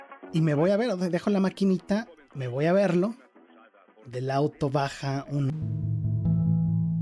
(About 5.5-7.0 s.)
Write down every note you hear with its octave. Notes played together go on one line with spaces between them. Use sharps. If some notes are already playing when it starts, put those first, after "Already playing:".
Already playing: D#3
A2
A2
A2
A2 E3
A2
A2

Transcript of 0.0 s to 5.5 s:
Y me voy a ver, dejo la maquinita, me voy a verlo. Del auto baja un